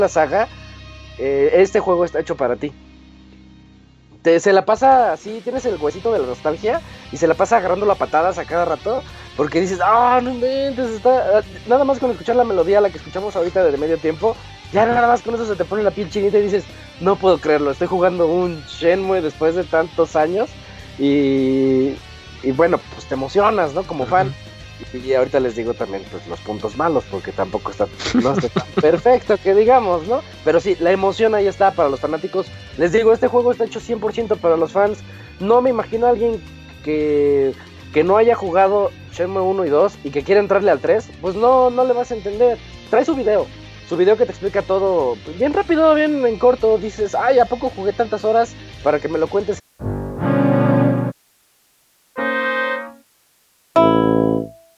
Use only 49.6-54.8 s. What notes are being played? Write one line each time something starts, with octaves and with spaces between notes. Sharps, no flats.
G1
B2 D3 F3 G3 B3 C#4
A#3 C#4 D#4 C5
A1 E4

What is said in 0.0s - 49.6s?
la saga, eh, este juego está hecho para ti se la pasa así, tienes el huesito de la nostalgia y se la pasa agarrando la patadas a cada rato porque dices, ah, no inventes, está... nada más con escuchar la melodía, la que escuchamos ahorita de medio tiempo, ya nada más con eso se te pone la piel chinita y dices, no puedo creerlo, estoy jugando un Shenmue después de tantos años y, y bueno, pues te emocionas, ¿no? Como fan. Y ahorita les digo también pues, los puntos malos, porque tampoco está, perfecto que digamos, ¿no? Pero sí, la emoción ahí está para los fanáticos. Les digo, este juego está hecho 100% para los fans. No me imagino a alguien que, que no haya jugado Shenmue 1 y 2 y que quiera entrarle al 3, pues no, no le vas a entender. Trae su video, su video que te explica todo bien rápido, bien en corto. Dices, ay, ¿a poco jugué tantas horas para que me lo cuentes